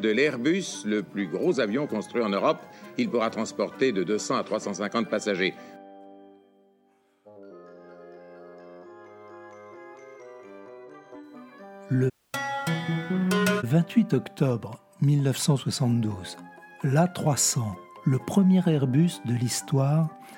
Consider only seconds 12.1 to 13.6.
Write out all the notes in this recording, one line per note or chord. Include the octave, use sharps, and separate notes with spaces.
C#4
E3 B3
E3
F#3
G#3
G#3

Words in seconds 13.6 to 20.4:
28 octobre 1972, l'A300, le premier Airbus de l'histoire,